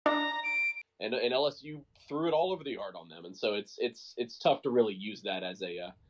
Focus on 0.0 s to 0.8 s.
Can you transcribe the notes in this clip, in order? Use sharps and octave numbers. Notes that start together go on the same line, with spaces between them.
D4 A#5
D7